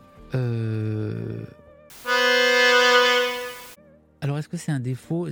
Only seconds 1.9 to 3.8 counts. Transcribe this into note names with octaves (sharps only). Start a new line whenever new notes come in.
B3 C5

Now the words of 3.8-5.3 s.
Alors, est-ce que c'est un défaut?